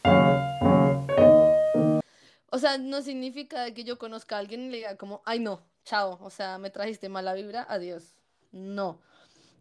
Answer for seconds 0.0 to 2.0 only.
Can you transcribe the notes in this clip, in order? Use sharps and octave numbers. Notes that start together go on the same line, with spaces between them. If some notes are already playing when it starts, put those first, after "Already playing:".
D#2 C#3 F#3 C#4 F5
D#2 C#3 F#3 C#4
C#5
D#2 D#3 A#3 D#5
D#3 A#3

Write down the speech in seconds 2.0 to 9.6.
O sea, no significa que yo conozca a alguien y le diga como, ay no, chao, o sea, me trajiste mala vibra, adiós. No.